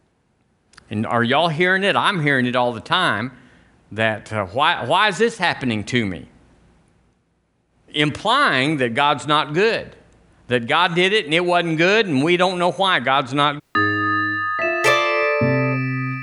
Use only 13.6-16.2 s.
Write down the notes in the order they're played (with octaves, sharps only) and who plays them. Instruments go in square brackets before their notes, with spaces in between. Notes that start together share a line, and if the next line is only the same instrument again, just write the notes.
[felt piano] G#2 [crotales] D#6 G#6 A6
[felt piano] F4 E5 [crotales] B6 E7
[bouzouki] A4 C5 D5 [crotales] B6 D7
[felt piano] C3